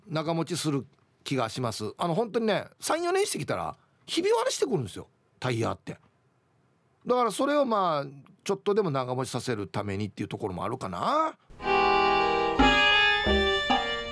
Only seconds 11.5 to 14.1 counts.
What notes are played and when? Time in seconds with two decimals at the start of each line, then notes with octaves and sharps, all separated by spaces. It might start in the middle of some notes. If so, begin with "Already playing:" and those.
11.62 E3 G#3 B3 F#4 G4
12.17 A#4
12.59 G#1 C4 C#4 G#4 D5 A#5
12.93 A4 A6
13.26 C#2 G4 D5
13.70 A#3 B3 C#5 G5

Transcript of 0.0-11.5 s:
長持ちする気がします。あの本当にね34年してきたらひび割れしてくるんですよ。タイヤって。だからそれをまあちょっとでも長持ちさせるためにっていうところもあるかな。